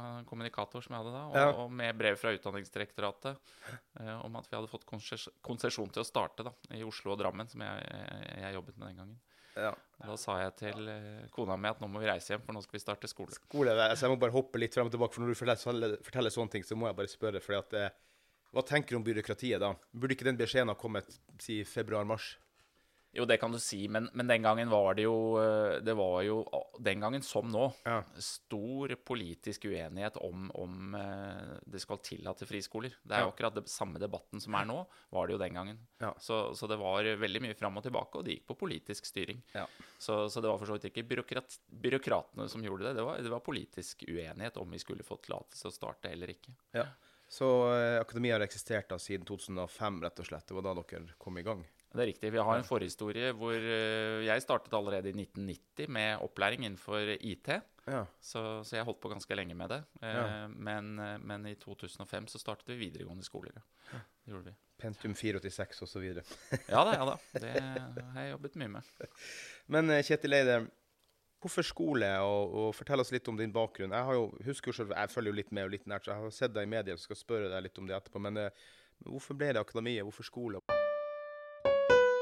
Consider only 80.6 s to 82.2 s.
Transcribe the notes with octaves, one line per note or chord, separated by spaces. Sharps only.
D5
C#5
B4